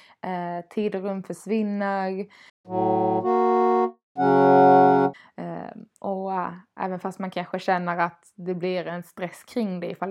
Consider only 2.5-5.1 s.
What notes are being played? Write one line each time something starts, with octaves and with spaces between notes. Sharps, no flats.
A2 F#3
A#3 F#4
C#3 F#3 C#4 F#5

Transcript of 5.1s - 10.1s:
Eh, och eh, även fast man kanske känner att det blir en stress kring det ifall